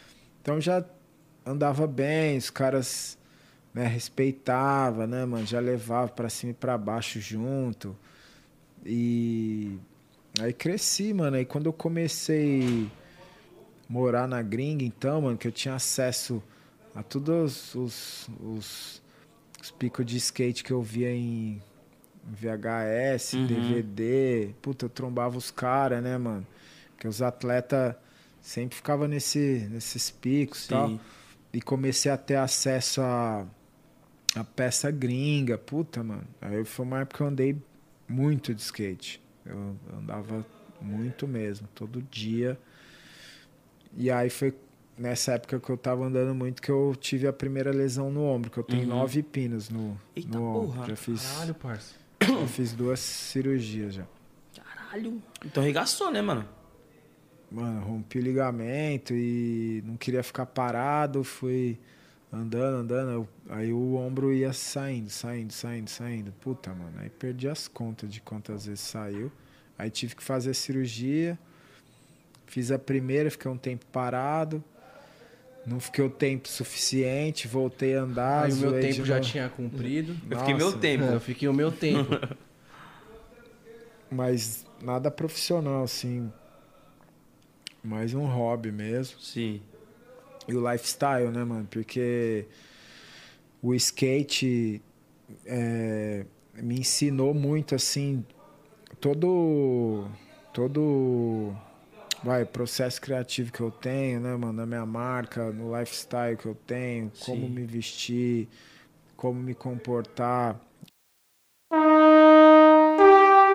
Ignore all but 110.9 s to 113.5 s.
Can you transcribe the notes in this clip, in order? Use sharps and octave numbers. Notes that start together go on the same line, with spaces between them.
D#4
G4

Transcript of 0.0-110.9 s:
Então já andava bem, os caras né, respeitava, né, mano? Já levava pra cima e pra baixo junto. E aí cresci, mano. Aí quando eu comecei a morar na gringa, então, mano, que eu tinha acesso a todos os, os, os picos de skate que eu via em VHS, uhum. DVD. Puta, eu trombava os caras, né, mano? Porque os atletas sempre ficavam nesse, nesses picos e tal. E comecei a ter acesso a a peça gringa, puta, mano. Aí foi uma época que eu andei muito de skate. Eu andava muito mesmo, todo dia. E aí foi nessa época que eu tava andando muito que eu tive a primeira lesão no ombro, que eu tenho uhum. nove pinos no, Eita no ombro. Porra. Já fiz, Caralho, parça. Eu fiz duas cirurgias já. Caralho. Então regaçou, né, mano? Mano, rompi o ligamento e não queria ficar parado, fui andando, andando, aí o ombro ia saindo, saindo, saindo, saindo. Puta, mano, aí perdi as contas de quantas vezes saiu. Aí tive que fazer a cirurgia. Fiz a primeira, fiquei um tempo parado. Não fiquei o tempo suficiente, voltei a andar. Aí o meu tempo já tinha cumprido. Eu Nossa, fiquei meu tempo. É, eu fiquei o meu tempo. Mas nada profissional, assim. Mais um hobby mesmo. Sim e o lifestyle, né, mano? Porque o skate é, me ensinou muito, assim, todo. todo. Vai, processo criativo que eu tenho, né, mano? Na minha marca, no lifestyle que eu tenho, Sim. como me vestir, como me comportar.